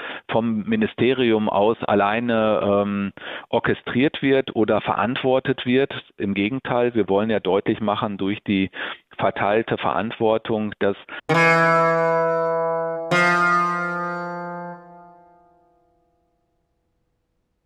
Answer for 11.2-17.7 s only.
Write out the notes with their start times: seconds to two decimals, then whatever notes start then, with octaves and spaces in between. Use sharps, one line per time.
11.29 D#3
11.34 E3
13.11 F3